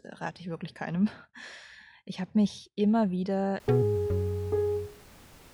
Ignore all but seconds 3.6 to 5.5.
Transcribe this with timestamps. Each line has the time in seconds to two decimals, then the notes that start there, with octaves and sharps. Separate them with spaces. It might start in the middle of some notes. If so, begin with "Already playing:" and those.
3.68 B2 G#4
3.82 G#2
3.96 F#2
4.10 F#2
4.52 G#4